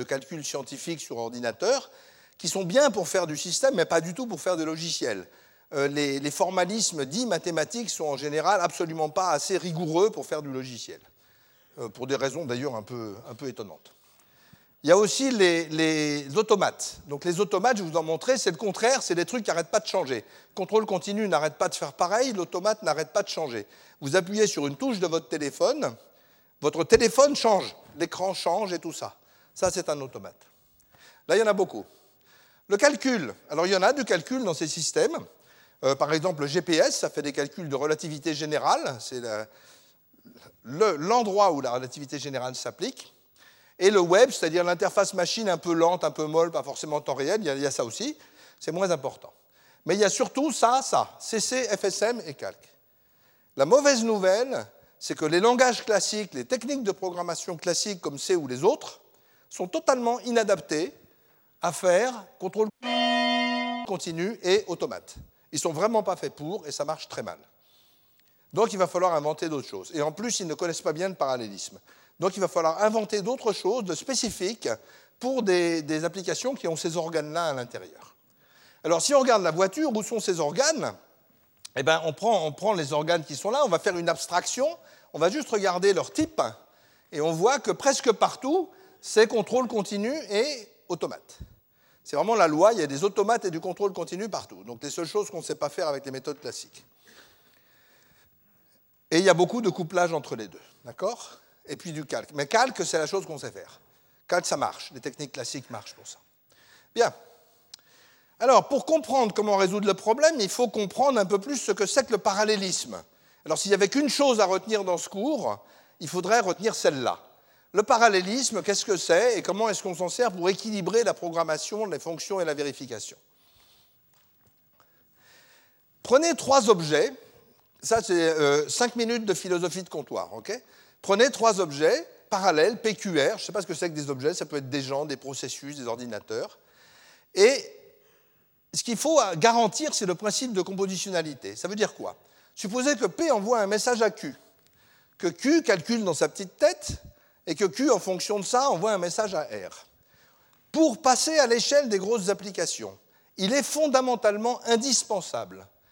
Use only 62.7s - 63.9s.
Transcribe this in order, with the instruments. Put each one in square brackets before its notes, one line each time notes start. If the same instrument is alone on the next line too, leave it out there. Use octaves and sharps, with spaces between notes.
[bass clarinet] B3 [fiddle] D#5 F5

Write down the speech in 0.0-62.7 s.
calcul scientifique sur ordinateur, qui sont bien pour faire du système, mais pas du tout pour faire des logiciels. Euh, les, formalismes dits mathématiques sont en général absolument pas assez rigoureux pour faire du logiciel, euh, pour des raisons d'ailleurs un peu étonnantes. Il y a aussi les, automates. Donc les automates, je vous en montrer, c'est le contraire, c'est des trucs qui n'arrêtent pas de changer. Contrôle continu n'arrête pas de faire pareil, l'automate n'arrête pas de changer. Vous appuyez sur une touche de votre téléphone, votre téléphone change, l'écran change et tout ça. Ça, c'est un automate. Là, il y en a beaucoup. Le calcul. Alors, il y en a du calcul dans ces systèmes. Euh, par exemple, le GPS, ça fait des calculs de relativité générale. C'est l'endroit où la relativité générale s'applique. Et le web, c'est-à-dire l'interface machine un peu lente, un peu molle, pas forcément en temps réel, il y a, ça aussi, c'est moins important. Mais il y a surtout ça, ça, CC, FSM et Calc. La mauvaise nouvelle, c'est que les langages classiques, les techniques de programmation classiques comme C ou les autres, sont totalement inadaptés à faire contrôle